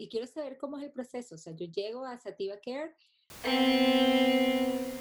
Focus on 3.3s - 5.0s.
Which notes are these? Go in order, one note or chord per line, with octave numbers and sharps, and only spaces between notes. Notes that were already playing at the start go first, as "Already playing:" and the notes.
B3 C4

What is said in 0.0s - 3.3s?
y quiero saber cómo es el proceso. O sea, yo llego a Sativa Care